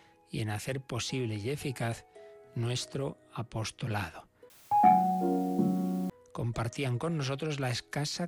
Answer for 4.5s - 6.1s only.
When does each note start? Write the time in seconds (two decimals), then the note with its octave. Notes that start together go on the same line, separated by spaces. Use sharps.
4.71 G#5
4.83 F#3 F#5
5.21 C#4 F4 A#4
5.59 F#3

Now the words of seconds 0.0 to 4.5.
y en hacer posible y eficaz nuestro apostolado.